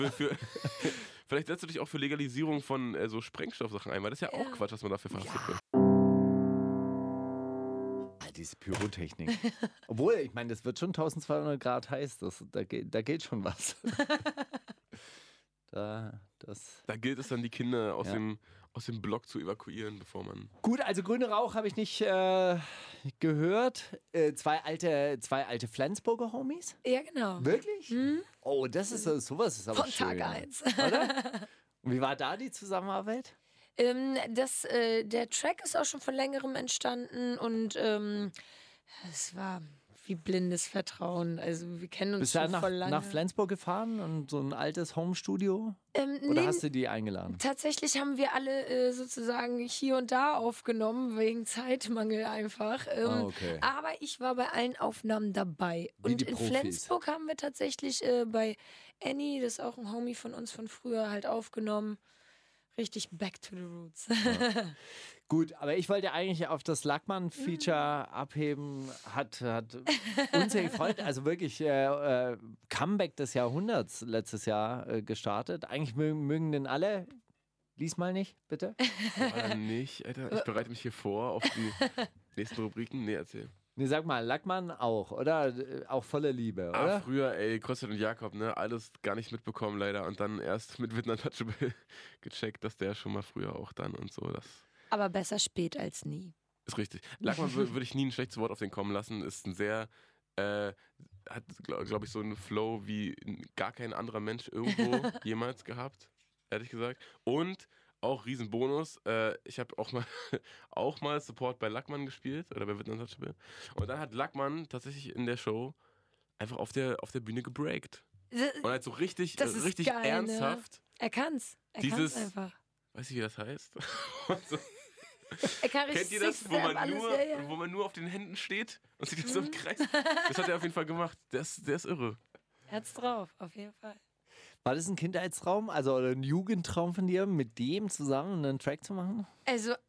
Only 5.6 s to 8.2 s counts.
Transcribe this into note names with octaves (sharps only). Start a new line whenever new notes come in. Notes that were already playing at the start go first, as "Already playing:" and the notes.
G2 C3